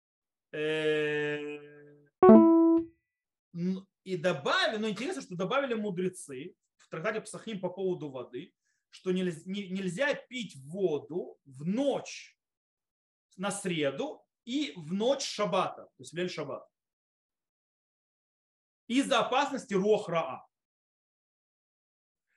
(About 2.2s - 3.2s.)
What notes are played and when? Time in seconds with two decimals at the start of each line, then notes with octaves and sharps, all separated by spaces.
2.23 F#4
2.29 A3
2.35 E4